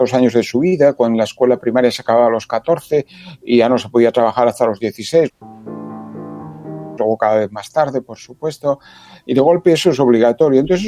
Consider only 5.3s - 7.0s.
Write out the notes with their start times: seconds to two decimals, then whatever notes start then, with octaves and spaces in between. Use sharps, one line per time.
5.41 A2
5.66 E3 A3 D4 F4
5.89 A2
6.14 E3 A3 D4 F4
6.39 D#2
6.65 D#3 G3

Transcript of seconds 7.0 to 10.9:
luego cada vez más tarde, por supuesto, y de golpe eso es obligatorio. Entonces